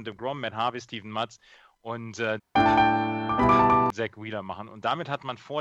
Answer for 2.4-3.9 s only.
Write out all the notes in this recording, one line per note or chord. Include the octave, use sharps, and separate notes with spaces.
A2 A3 D4 G5
A5
G5
D6
B2 G3 E4 B5
D6
A5
D6